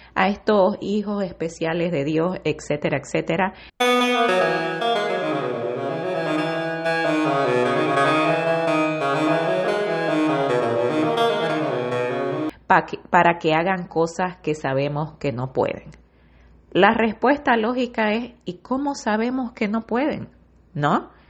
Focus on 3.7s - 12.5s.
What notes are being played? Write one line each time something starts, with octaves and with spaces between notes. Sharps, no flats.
B3
B3
A#3
F#3
E3
A#3
G#3
F#3
D#3
C#3
B2
A#2
B2
C#3
E3
F#3
E3
D#3
E3
E3
D#3
C#3
B2
C#3
D#3
C#3
C#3
D#3
E3
E3
D#3
C#3
D#3
E3
F#3
A#3
G#3
E3
D#3
C#3
B2
A#2
B2
D#3
A#3
A#3
G#3
E3
D#3
C#3
B2
B2
C#3
D#3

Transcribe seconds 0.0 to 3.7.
a estos hijos especiales de Dios, etcétera, etcétera,